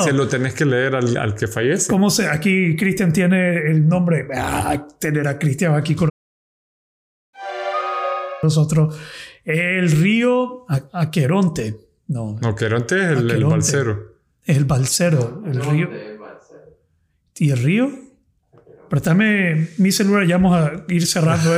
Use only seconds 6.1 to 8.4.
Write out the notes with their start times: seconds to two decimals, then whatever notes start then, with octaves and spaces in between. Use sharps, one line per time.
7.37 F#4 B4 D5 F5 G5
7.74 C#5 D#6